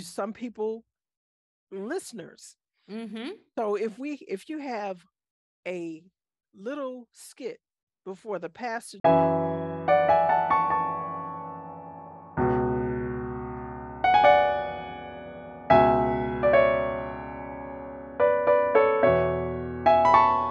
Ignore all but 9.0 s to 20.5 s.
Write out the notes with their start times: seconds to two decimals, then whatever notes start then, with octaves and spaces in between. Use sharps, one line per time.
9.04 F#2 E3 E5 G#5
9.88 D5 F#5
10.08 E5 G#5
10.29 F#5 A5
10.50 A5 C#6
10.70 A5 C#6
12.37 C#2 B2
14.04 F#5
14.14 G#5
14.24 D5 F#5
15.70 C#2 B2 E5 G#5
16.43 D5
16.53 C#5 E5
18.20 B4 D5
18.47 B4 D5
18.75 A4 C#5
19.03 E2 B2 C#5 E5
19.86 E5 G#5
20.05 B5
20.14 A5 C#6